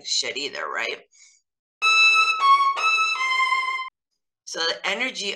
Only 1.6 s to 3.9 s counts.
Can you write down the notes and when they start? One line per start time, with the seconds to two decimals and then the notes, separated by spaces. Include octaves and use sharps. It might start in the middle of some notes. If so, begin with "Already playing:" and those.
1.82 E6
2.41 C#6
2.77 E6
3.17 C6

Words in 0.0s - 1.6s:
shit either, right?